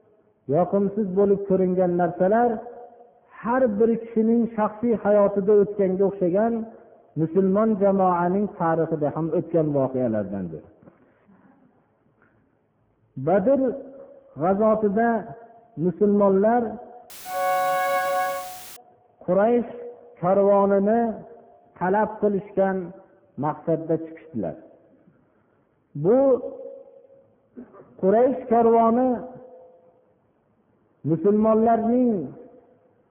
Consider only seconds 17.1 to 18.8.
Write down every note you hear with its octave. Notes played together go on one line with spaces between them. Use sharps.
C#5 F#5